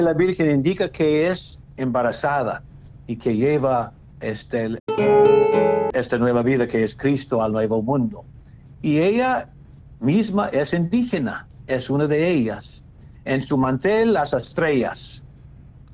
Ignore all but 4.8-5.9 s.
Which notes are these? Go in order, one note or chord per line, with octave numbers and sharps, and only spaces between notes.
A4
D#2 C#3 G#3 G#4
A4
F#2 E3 G#3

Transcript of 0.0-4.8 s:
la Virgen indica que es embarazada y que lleva este,